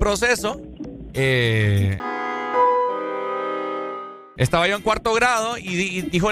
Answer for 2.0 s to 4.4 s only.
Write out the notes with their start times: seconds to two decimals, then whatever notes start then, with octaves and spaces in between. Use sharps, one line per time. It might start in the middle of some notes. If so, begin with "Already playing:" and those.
Already playing: D#2 D#3 B3 F4 G#4
2.54 B4 B5
2.87 D#3 G3 C4 D#4 G#4